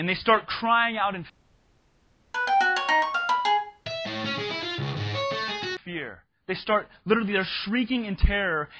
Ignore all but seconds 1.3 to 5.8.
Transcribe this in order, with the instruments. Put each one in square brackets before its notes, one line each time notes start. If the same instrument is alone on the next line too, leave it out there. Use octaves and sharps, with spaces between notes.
[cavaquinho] B4
G5
F#4
C#5
D#4
C#6
F5
B5
G#4
[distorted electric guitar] E5
A2
C#4
G#3
E4
F4
C#2
G#2
C#5
A3
G#4
F#4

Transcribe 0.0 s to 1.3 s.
And they start crying out in